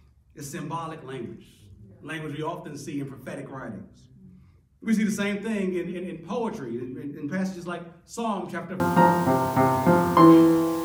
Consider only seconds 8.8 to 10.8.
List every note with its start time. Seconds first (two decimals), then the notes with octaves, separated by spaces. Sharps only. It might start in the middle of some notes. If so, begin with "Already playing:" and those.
Already playing: C3 F3
8.96 F3 A#5
9.26 C3
9.56 C3
9.86 F3
10.17 E3 C6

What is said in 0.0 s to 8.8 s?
It's symbolic language, language we often see in prophetic writings. We see the same thing in, in, in poetry, in, in, passages like Psalm chapter